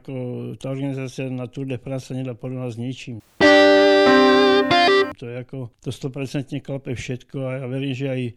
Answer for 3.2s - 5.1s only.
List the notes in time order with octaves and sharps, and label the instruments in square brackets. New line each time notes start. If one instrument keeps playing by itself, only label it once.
[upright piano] D4 [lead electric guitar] G4
[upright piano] C4
[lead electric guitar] F4
G4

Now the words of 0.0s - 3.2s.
ako tá organizácia na Tour de France sa nedá porovnať s ničím.